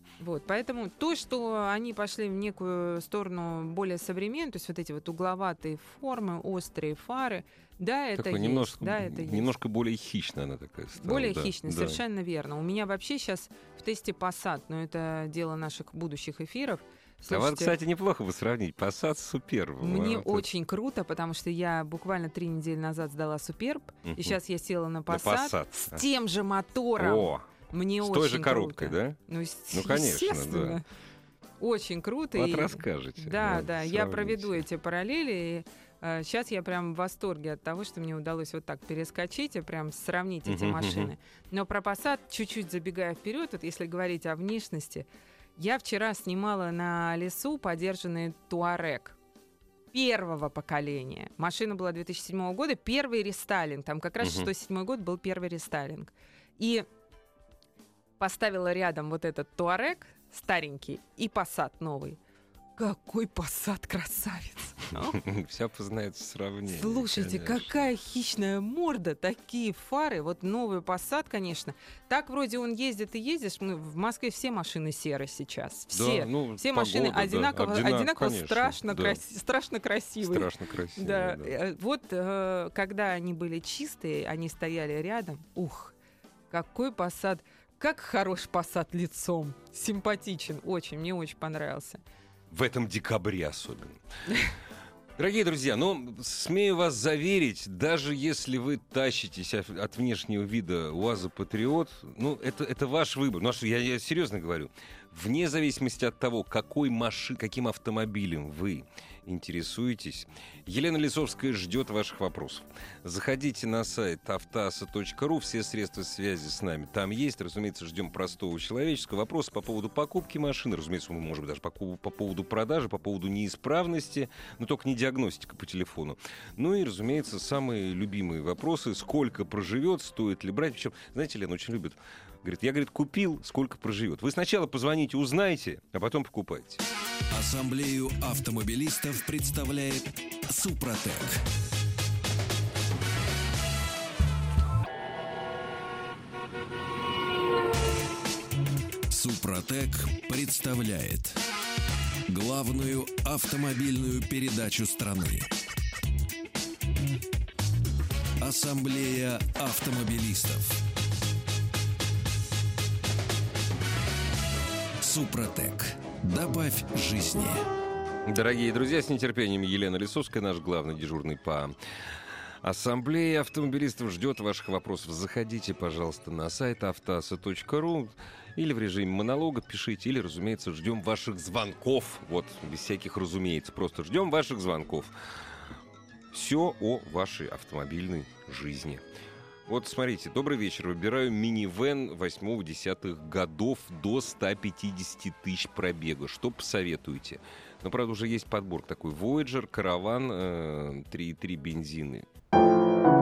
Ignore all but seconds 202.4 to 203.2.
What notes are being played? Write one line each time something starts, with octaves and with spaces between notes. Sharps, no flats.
A1 A2 F3 G5
C#3 E3 F#5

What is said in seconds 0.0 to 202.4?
Вот, поэтому то, что они пошли в некую сторону более современную, то есть вот эти вот угловатые формы, острые фары, да, это Такой есть, немножко, да, это есть. немножко более хищная она такая стала. Более да, хищный, да. совершенно верно. У меня вообще сейчас в тесте Passat, но это дело наших будущих эфиров. А вот, Слушайте, кстати, неплохо бы сравнить. Passat Superb. мне Вот очень круто, потому что я буквально три недели назад сдала Суперб, Мгм. и сейчас я села на На Passat, Passat. с тем же мотором. О, Мне с очень той же коробкой, круто. да? Ну, Ну, конечно, естественно. Очень круто. Вот и- расскажете. Да, да, я сравните. проведу эти параллели. И, сейчас я прям в восторге от того, что мне удалось вот так перескочить и прям сравнить эти машины. Но про Passat, чуть-чуть забегая вперед, вот если говорить о внешности, я вчера снимала на лесу подержанный Туарек первого поколения. Машина была 2007 года, первый рестайлинг. Там как раз Мгм. 607 год был первый рестайлинг. И поставила рядом вот этот Туарек старенький и Passat новый. Какой Passat красавец! а? Вся познается сравнение. Слушайте, конечно. какая хищная морда, такие фары. Вот новый Passat, конечно. Так вроде он ездит и ездишь. Мы в Москве все машины серые сейчас. Да, Все. ну, все погода, машины да, одинаково, одина- одинаково конечно, страшно, да. краси- страшно красивые. Страшно красиво. Да, да. э, вот э, когда они были чистые, они стояли рядом. Ух, какой посад, как хорош посад лицом, симпатичен, очень, мне очень понравился. В этом декабре особенно. Дорогие друзья, ну, смею вас заверить, даже если вы тащитесь от внешнего вида УАЗа Патриот, ну, это, это ваш выбор. Ну, а что, я, я серьезно говорю. Вне зависимости от того, какой маши, каким автомобилем вы интересуетесь, Елена Лисовская ждет ваших вопросов. Заходите на сайт автоаса.ру, все средства связи с нами там есть. Разумеется, ждем простого человеческого вопроса по поводу покупки машины, разумеется, мы, быть, даже по, по поводу продажи, по поводу неисправности, но только не диагностика по телефону. Ну и, разумеется, самые любимые вопросы, сколько проживет, стоит ли брать. Причем, знаете, Лена очень любит, говорит, я, говорит, купил, сколько проживет. Вы сначала позвоните, узнаете, а потом покупайте. Ассамблею автомобилистов представляет Супротек. Супротек представляет главную автомобильную передачу страны. Ассамблея автомобилистов. Супротек. Добавь жизни. Дорогие друзья, с нетерпением Елена Лисовская, наш главный дежурный по Ассамблея автомобилистов ждет ваших вопросов. Заходите, пожалуйста, на сайт автоаса.ру или в режиме монолога пишите, или, разумеется, ждем ваших звонков. Вот, без всяких разумеется, просто ждем ваших звонков. Все о вашей автомобильной жизни. Вот смотрите, добрый вечер. Выбираю минивэн 8-10 годов до 150 тысяч пробега. Что посоветуете? Ну, правда, уже есть подбор такой. Voyager, Караван, э, 3,3 бензины.